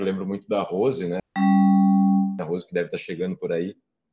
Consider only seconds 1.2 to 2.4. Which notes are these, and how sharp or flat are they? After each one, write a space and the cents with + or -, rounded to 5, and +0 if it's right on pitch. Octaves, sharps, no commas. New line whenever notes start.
G3 +0 C#4 +5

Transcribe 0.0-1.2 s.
Eu lembro muito da Rose, né?